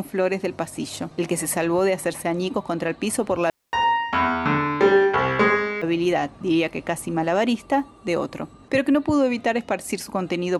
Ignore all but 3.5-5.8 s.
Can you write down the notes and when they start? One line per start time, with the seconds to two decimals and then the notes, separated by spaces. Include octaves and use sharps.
3.73 A#5
4.13 E2
4.45 D3
4.81 G3
5.14 C2
5.39 G#3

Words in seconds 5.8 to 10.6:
habilidad, diría que casi malabarista, de otro pero que no pudo evitar esparcir su contenido